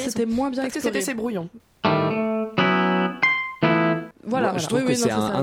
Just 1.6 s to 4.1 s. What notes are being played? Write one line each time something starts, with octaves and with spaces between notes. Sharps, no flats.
A2 D#3 F#3 G3 A3
A3
F#3 B3 C#4 E4
C6
E3 A3 B3 E4 F4